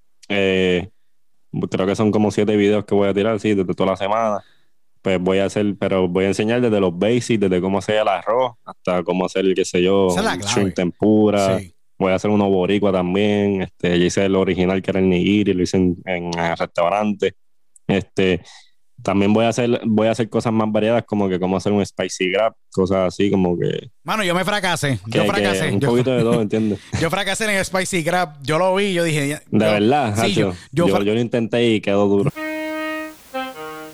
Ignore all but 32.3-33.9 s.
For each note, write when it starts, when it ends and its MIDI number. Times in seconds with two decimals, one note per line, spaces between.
32.36 33.08 63
33.34 33.47 60
33.55 33.87 51